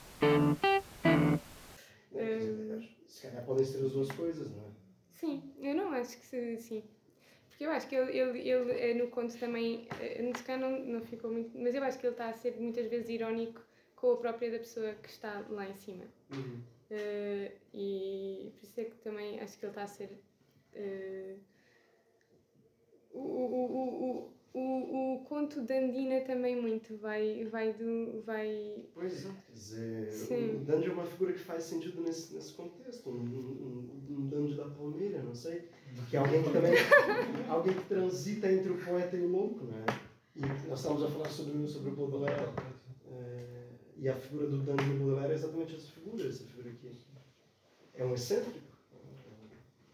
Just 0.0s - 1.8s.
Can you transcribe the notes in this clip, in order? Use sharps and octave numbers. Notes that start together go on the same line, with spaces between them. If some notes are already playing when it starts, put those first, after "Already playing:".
E2 D3 A4
G4
E2 D3 E4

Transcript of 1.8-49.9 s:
Quer dizer, Se calhar podem ser as duas coisas, não é? Sim, eu não acho que se, sim. Porque eu acho que ele, ele, ele eh, no conto também, eh, no cá não, não ficou muito, mas eu acho que ele está a ser muitas vezes irónico com a própria da pessoa que está lá em cima. Uhum. Eh, e por isso é que também acho que ele está a ser. eh, o, o, o, o, o, conto da Andina também muito vai, vai do. vai. Pois é, quer dizer, Sim. o Dandy é uma figura que faz sentido nesse, nesse contexto, um, um, um Dandy da Palmeira, não sei, que é alguém que também, alguém que transita entre o poeta e o louco, não é? E nós estávamos a falar sobre, sobre o Baudelaire, eh, e a figura do Dandy no Baudelaire é exatamente essa figura, essa figura aqui. É um excêntrico.